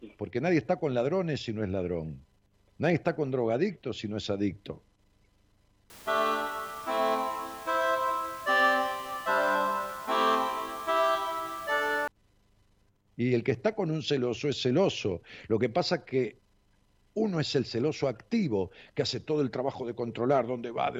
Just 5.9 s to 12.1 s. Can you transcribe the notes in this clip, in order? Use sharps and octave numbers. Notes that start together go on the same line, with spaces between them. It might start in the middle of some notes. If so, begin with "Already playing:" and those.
A3 D4 G4 E5
A3 C4 E4
E4 C5 E5
C4 G4 D5
G3 D4 C5 E5
A3 C4 E4 G4
E4 G4 E5
D4 A4 D5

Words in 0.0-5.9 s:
Porque nadie está con ladrones si no es ladrón. Nadie está con drogadictos si no es adicto.